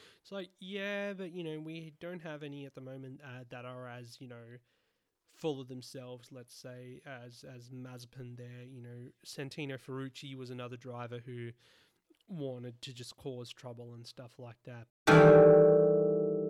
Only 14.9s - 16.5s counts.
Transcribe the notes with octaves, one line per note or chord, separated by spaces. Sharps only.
D#3 E3 G3 A3